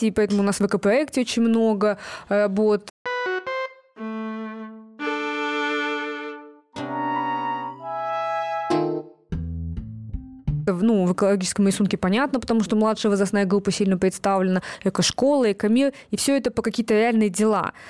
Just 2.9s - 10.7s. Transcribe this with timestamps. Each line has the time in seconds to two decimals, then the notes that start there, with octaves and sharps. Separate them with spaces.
3.06 B4
3.26 F#4
3.47 C5
3.97 A3
5.00 D4 A4
6.76 C3 B3 C#4 D4 A#5
7.16 B5
7.81 E5 G#5
8.70 D#3 A3 C4 D#4 F4
9.32 E2
9.77 A2
10.13 C4
10.47 D3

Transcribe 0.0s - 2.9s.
и поэтому у нас в экопроекте очень много работ.